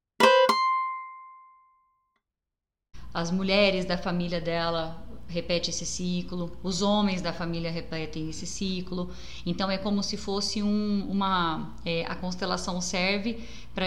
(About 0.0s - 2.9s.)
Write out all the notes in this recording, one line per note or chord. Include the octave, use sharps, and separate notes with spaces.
B4 C5
C6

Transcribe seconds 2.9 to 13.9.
as mulheres da família dela repete esse ciclo, os homens da família repetem esse ciclo. Então é como se fosse um, uma. É, a constelação serve para